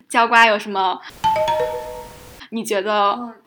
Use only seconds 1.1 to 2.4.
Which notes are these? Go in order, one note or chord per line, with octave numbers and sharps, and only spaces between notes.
A5
D#5
A#5
B4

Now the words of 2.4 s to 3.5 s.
你觉得？